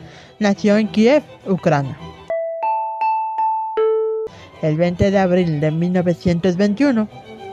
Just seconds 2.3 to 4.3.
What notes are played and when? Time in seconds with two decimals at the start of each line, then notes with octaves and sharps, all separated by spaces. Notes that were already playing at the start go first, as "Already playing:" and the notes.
Already playing: E5
2.63 A5
3.01 A5
3.38 A5
3.77 A4